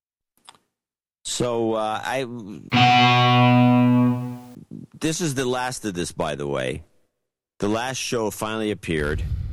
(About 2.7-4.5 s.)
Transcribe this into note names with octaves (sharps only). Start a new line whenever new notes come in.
B2 F#5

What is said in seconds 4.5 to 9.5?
this is the last of this, by the way. The last show finally appeared